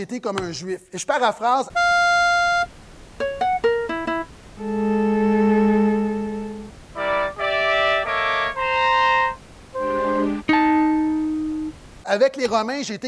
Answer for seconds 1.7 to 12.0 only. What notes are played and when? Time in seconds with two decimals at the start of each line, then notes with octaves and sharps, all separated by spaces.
1.76 F5
3.20 C#5
3.41 F#5
3.64 A#4
3.89 E4
4.07 E4
4.59 G#3 A4
6.96 G3 E4 A#4 D5
7.39 G4 D5 E5
8.06 A#3 A4 C#5 D#5 E5 D6
8.57 C5 A#5
9.75 G#3 D4 G4 C5
10.49 D#4 A5